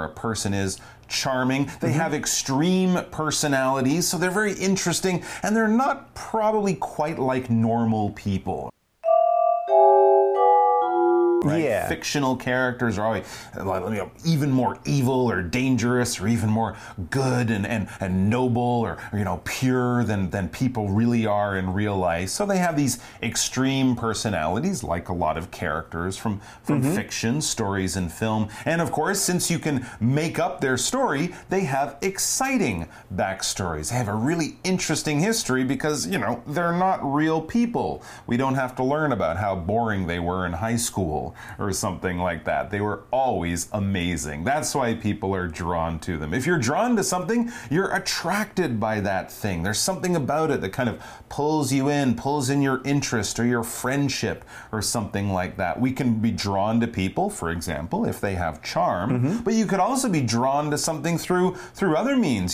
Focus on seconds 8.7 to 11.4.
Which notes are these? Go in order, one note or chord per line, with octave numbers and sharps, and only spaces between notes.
E5 F5 D6
G4 C#5 E5 G5 G#5
B4 F#5 G#5 D6
F4 B5